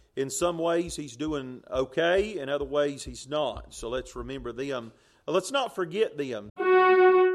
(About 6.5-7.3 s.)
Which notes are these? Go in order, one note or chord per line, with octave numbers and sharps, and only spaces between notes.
F#4